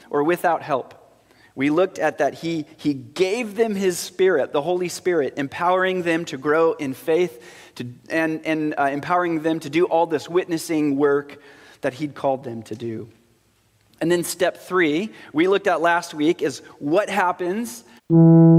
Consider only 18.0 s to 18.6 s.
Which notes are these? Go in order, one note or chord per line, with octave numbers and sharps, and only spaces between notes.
E3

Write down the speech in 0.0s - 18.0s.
or without help. We looked at that he, he gave them his spirit, the Holy Spirit, empowering them to grow in faith to, and, and uh, empowering them to do all this witnessing work that he'd called them to do. And then step three, we looked at last week, is what happens